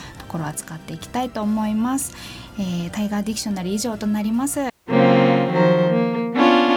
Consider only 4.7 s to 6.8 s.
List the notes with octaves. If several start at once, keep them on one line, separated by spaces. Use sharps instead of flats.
C#3 F#3 A#3 C4 F4
D#3 F3 F#3 C5
A#3
B3 C#4 D4 F4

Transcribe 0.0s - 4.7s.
ところを扱っていきたいと思います。えー、タイガーディクショナリー以上となります。